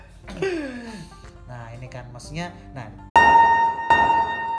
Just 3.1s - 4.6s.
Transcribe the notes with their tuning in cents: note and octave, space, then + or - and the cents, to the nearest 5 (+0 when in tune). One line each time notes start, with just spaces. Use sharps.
A#5 -20
A#5 -25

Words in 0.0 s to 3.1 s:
nah ini kan maksudnya nah